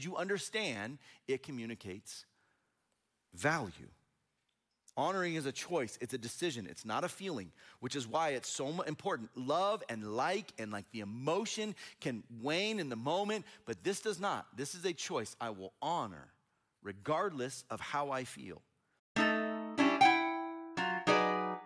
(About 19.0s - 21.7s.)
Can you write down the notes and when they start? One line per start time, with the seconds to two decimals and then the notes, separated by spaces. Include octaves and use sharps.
19.16 A3 D#4 A4
19.78 G3 C#4 D4 E4
20.01 E4 F#5 G5
20.77 F#3 F4
21.07 F#3 D#4 G#4 B4 D5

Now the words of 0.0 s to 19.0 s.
you understand it communicates value. Honoring is a choice, it's a decision, it's not a feeling, which is why it's so important. Love and like and like the emotion can wane in the moment, but this does not. This is a choice I will honor regardless of how I feel.